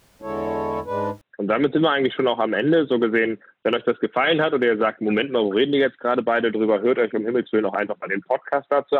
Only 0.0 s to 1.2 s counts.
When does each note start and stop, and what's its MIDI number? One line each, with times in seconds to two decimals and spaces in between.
0.22 0.80 40
0.22 0.80 50
0.22 0.80 56
0.22 0.80 64
0.22 0.80 69
0.22 0.80 73
0.86 1.10 44
0.86 1.10 56
0.86 1.10 62
0.86 1.10 71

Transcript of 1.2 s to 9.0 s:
Und damit sind wir eigentlich schon auch am Ende. So gesehen, wenn euch das gefallen hat oder ihr sagt, Moment mal, wo reden die jetzt gerade beide drüber, hört euch um Himmels Willen auch einfach mal den Podcast dazu